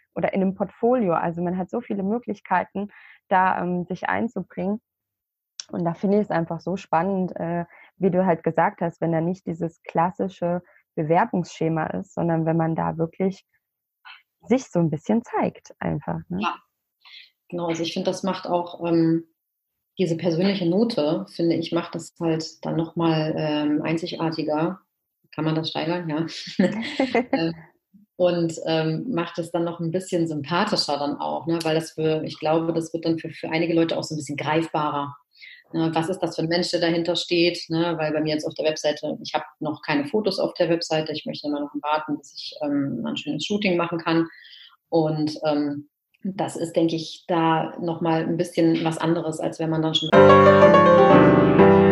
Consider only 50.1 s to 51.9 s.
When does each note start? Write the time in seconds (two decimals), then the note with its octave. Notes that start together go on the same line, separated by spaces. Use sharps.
50.13 G2 D3 G3 C5
50.29 C#5
50.46 D5
50.62 G#2 F3 D5
50.74 C#5
50.86 C5
50.98 G4
51.10 E2 C3 D#3 F#3 D4
51.59 G2 E3 G3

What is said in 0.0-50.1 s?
oder in einem Portfolio. Also man hat so viele Möglichkeiten, da ähm, sich einzubringen. Und da finde ich es einfach so spannend, äh, wie du halt gesagt hast, wenn da nicht dieses klassische Bewerbungsschema ist, sondern wenn man da wirklich sich so ein bisschen zeigt, einfach. Ne? Ja, genau. Also ich finde, das macht auch ähm, diese persönliche Note, finde ich, macht das halt dann nochmal ähm, einzigartiger. Kann man das steigern? Ja. Ähm, und ähm, macht es dann noch ein bisschen sympathischer dann auch, ne? weil das für, ich glaube, das wird dann für, für einige Leute auch so ein bisschen greifbarer. Ne? Was ist das für ein Mensch, der dahinter steht? Ne? Weil bei mir jetzt auf der Webseite, ich habe noch keine Fotos auf der Webseite, ich möchte immer noch warten, bis ich ähm, ein schönes Shooting machen kann. Und ähm, das ist, denke ich, da nochmal ein bisschen was anderes, als wenn man dann schon